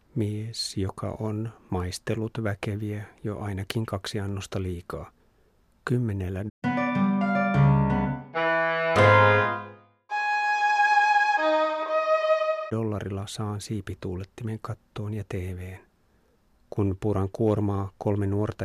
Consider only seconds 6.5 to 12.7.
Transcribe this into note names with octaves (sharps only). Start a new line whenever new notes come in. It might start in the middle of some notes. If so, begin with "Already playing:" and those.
B3
D5
G3
F5
D5
C#2
B3
E3
G#2 G#3 B3 C4 F4
G#5
D#4
D#5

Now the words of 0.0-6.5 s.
mies, joka on maistellut väkeviä jo ainakin kaksi annosta liikaa. Kymmenellä